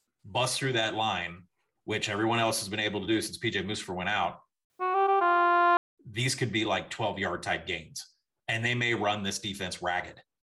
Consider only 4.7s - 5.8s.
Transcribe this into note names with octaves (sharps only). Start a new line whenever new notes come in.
F#4
G4
G4
F4